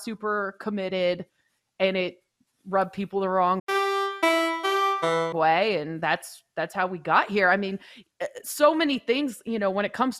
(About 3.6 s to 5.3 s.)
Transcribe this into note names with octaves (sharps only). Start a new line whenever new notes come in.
G4
E4
G4
E3